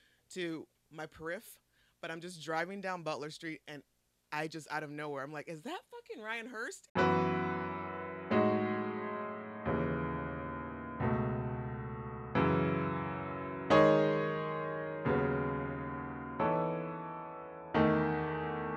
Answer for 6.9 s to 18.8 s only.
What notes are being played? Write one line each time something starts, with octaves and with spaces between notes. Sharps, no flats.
F#2 E3 B3 F#4 B4
A2 G#3 D#4 F#4
D#2 C#3 E3
C#2 B2 A3
F#2 C#3 E3
D#3 G#3 D#4 G#4 C#5
D#2 C#3 F#3 B3
E3 B3 D#4 A4 C#5
E2 D#3 A3 D#4